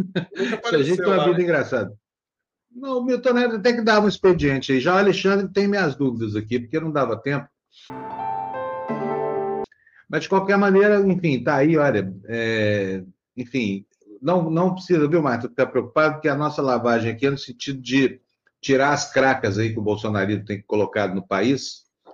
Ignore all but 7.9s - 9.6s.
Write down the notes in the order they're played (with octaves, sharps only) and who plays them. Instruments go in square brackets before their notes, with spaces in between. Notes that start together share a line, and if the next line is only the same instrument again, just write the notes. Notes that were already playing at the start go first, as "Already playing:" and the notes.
Already playing: [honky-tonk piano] C2 C3 C4 A4 [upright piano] A5
[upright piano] A5
G5
C5
[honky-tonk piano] D3 A3 D4 C5 E5
[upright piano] G4
A4
G4